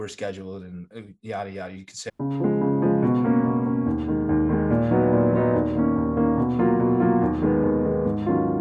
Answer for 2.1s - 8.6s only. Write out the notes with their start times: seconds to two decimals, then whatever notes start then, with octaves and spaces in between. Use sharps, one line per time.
2.19 C#3
2.40 F3 G#3
2.61 C#3
2.82 F3 G#3
3.02 B2
3.24 A#3 C#4
3.44 B2
3.65 A#3 C#4
3.86 D#2
4.08 D#3 G#3
4.29 D#2
4.49 D#3 G#3
4.70 A#2
4.91 F#3 B3 D#4
5.12 A#2
5.33 F#3 B3 D#4
5.54 D#2
5.75 D#3 A#3 C#4
5.96 D#2
6.17 D#3 A#3 C#4
6.37 B2
6.59 F#3 A#3 F4
6.79 B2
7.00 F#3 A#3 F4
7.22 D#2
7.42 D#3 G#3 B3
7.63 D#2
7.84 D#3 G#3 B3
8.05 G#2
8.26 D#3 F#3 C#4 F4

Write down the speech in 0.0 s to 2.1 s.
were scheduled and uh, yada yada. You can say